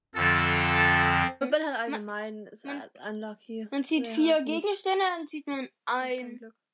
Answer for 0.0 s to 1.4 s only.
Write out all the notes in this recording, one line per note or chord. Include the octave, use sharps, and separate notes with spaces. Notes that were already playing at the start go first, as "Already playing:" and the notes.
F2 D3 F3 C4 F4 A4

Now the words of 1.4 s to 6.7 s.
Aber bin halt allgemein man, ist man, halt unlucky. Man zieht ja, vier Gegenstände, dann zieht man ein.